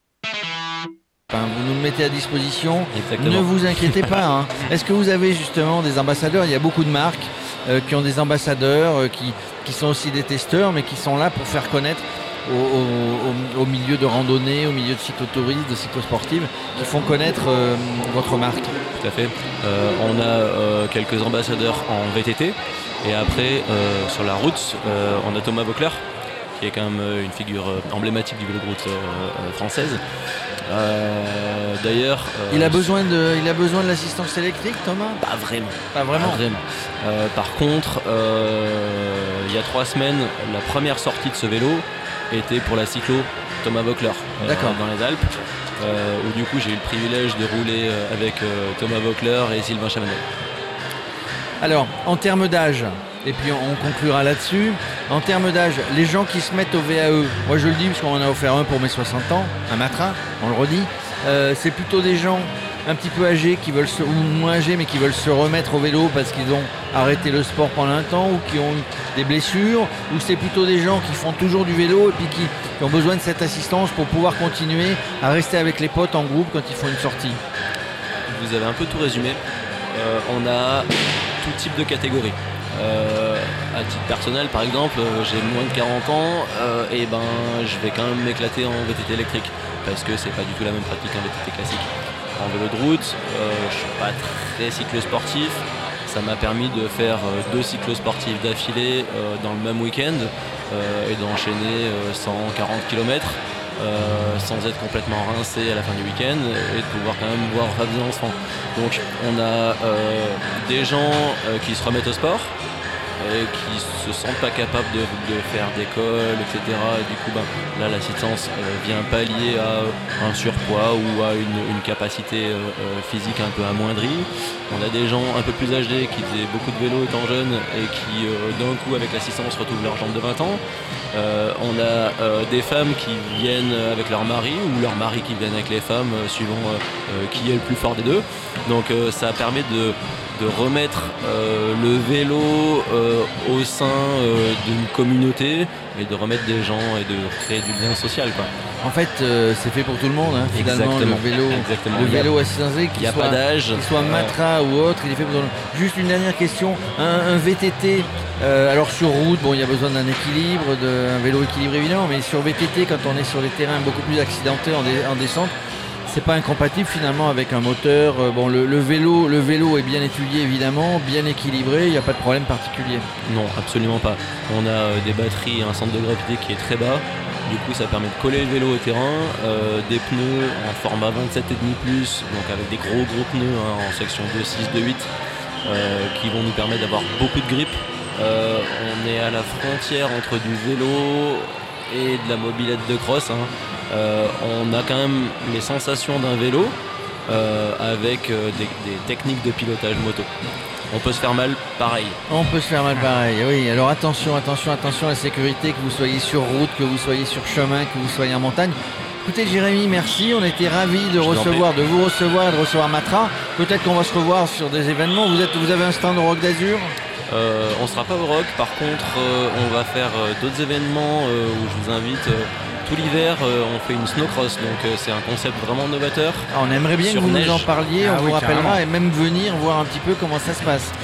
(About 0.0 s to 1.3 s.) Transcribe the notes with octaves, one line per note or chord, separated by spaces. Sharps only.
A3
G#3
E3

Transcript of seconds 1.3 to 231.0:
Hein. Vous nous le mettez à disposition. Ne vous inquiétez pas. Hein. Est-ce que vous avez justement des ambassadeurs? Il y a beaucoup de marques qui ont des ambassadeurs, qui, qui sont aussi des testeurs, mais qui sont là pour faire connaître au, milieu de randonnée, au milieu de cyclotouristes, de cyclosportives, qui font connaître euh, votre marque. Tout à fait. Euh, on a euh, quelques ambassadeurs en VTT et après sur la route, on a Thomas Vaucler qui est quand même une figure emblématique du vélo de route française. D'ailleurs, il a besoin de, il a besoin de l'assistance électrique, Thomas? Pas vraiment. Pas vraiment. par contre, il y a trois semaines, la première sortie de ce vélo, était pour la cyclo Thomas Vockler euh, dans les Alpes. Euh, où du coup j'ai eu le privilège de rouler euh, avec Thomas Vockler et Sylvain Chavanel. Alors, en termes d'âge, et puis on conclura là-dessus, en termes d'âge, les gens qui se mettent au VAE, moi je le dis parce qu'on en a offert un pour mes 60 ans, un Matra, on le redit, c'est plutôt des gens un petit peu âgés qui veulent se, ou moins âgés mais qui veulent se remettre au vélo parce qu'ils ont arrêté le sport pendant un temps ou qui ont eu des blessures ou c'est plutôt des gens qui font toujours du vélo et qui, ont besoin de cette assistance pour pouvoir continuer à rester avec les potes en groupe quand ils font une sortie Vous avez un peu tout résumé. Euh, on a tout type de catégories. Euh, à titre personnel, par exemple, euh, j'ai moins de 40 ans et ben je vais quand même m'éclater en VTT électrique parce que c'est pas du tout la même pratique qu'un VTT classique en vélo de route. Euh, je suis pas très cyclo-sportif. Ça m'a permis de faire euh, deux cyclo-sportifs d'affilée euh, dans le même week-end et d'enchaîner 140 km. sans être complètement rincé à la fin du week-end et de pouvoir quand même voir des enfants. Donc on a des gens qui se remettent au sport, et qui se sentent pas capables de, faire d'école, etc. Et du coup, ben, là, l'assistance euh, vient pallier à euh, un surpoids ou à une, capacité euh, physique un peu amoindrie. On a des gens un peu plus âgés qui faisaient beaucoup de vélo étant jeunes et qui, d'un coup, avec l'assistance, retrouvent leur jambe de 20 ans. On a des femmes qui viennent avec leur mari ou leur mari qui viennent avec les femmes, suivant qui est le plus fort des deux. Donc ça permet de de remettre euh, le vélo euh, au sein euh, d'une communauté et de remettre des gens et de créer du lien social. Quoi. En fait, c'est fait pour tout le monde, hein, finalement, le vélo, le vélo assisté, qu'il soit, qu'il soit Matra ou autre, il est fait pour tout le monde. Juste une dernière question, un, VTT, alors sur route, bon, il y a besoin d'un équilibre, d'un vélo équilibré évidemment, mais sur VTT, quand on est sur des terrains beaucoup plus accidentés en descente, c'est pas incompatible finalement avec un moteur. Euh, bon, le, vélo, le vélo est bien étudié évidemment, bien équilibré, il n'y a pas de problème particulier. Non, absolument pas. On a euh, des batteries, un centre de gravité qui est très bas. Du coup, ça permet de coller le vélo au terrain, euh, des pneus en format 27,5 plus, donc avec des gros gros pneus hein, en section 2, 6, 2, 8, qui vont nous permettre d'avoir beaucoup de grippe. Euh, on est à la frontière entre du vélo et de la mobilette de cross. Hein. Euh, on a quand même les sensations d'un vélo avec des, des techniques de pilotage moto on peut se faire mal pareil. On peut se faire mal pareil, oui. Alors attention, attention, attention à la sécurité, que vous soyez sur route, que vous soyez sur chemin, que vous soyez en montagne. Écoutez Jérémy, merci. On était ravis de recevoir, de vous recevoir, de recevoir Matra. Peut-être qu'on va se revoir sur des événements. Vous, êtes, vous avez un stand au Rock d'Azur? Euh, on ne sera pas au rock, par contre euh, on va faire euh, d'autres événements où je vous invite tout l'hiver, euh, on fait une snowcross, donc euh, c'est un concept vraiment novateur. Ah, on aimerait bien que vous nous en parliez, ah on vous rappellera et même venir voir un petit peu comment ça se passe.